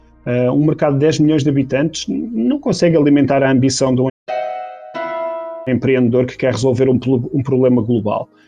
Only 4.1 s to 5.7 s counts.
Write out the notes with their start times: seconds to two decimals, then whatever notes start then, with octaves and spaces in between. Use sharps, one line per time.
4.28 C5 D#5 E5 F#5
4.94 B3 E4 F4 E5 F5